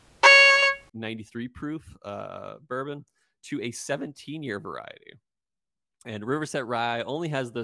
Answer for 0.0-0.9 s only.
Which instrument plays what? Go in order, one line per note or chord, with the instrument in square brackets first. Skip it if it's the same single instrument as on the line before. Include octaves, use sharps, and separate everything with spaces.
[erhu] C#5